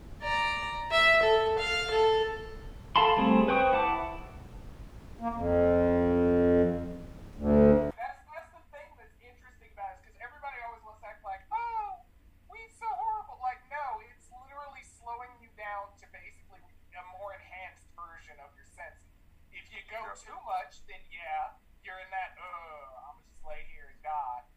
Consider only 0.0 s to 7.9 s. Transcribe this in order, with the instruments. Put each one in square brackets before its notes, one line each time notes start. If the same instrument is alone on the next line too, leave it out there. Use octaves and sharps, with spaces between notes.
[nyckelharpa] D5 A#5
E5
A4
F5
A4
[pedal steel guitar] A4 F5 A5 B5 C6
G3 A3 C4 G#4
B4 C5 G5 C#6 D#6
E4 F#5 A5 D6
[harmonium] A#3
F2
D2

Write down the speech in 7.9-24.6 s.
That's that's the thing that's interesting about it, because everybody always wants to act like, oh, weed's so horrible. Like, no, it's literally slowing you down to basically a more enhanced version of your senses. If you go Yeah. too much, then yeah, you're in that, uh, I'm gonna just lay here and die.